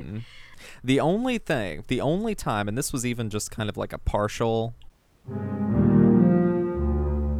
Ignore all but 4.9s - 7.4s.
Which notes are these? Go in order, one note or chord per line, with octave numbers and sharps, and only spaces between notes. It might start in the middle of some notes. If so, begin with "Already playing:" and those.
G2 C3 G#3
D2 A#2 D#3 G3 A#3
F3
D2